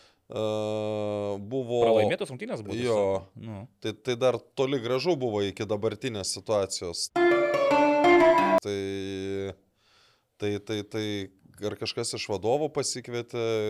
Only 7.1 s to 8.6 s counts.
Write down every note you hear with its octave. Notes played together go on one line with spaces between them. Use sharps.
F4
D5
C#5
D4
F4
E4
G2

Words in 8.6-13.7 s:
Tai, tai, tai, tai ar kažkas iš vadovų pasikvietė,